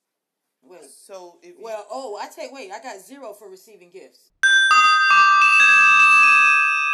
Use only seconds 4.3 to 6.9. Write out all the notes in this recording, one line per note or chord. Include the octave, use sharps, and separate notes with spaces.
G6
D#6
D6
E7
G#6
E7
D#7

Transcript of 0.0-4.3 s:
Wait. So if you, Well, oh, I take wait. I got zero for receiving gifts.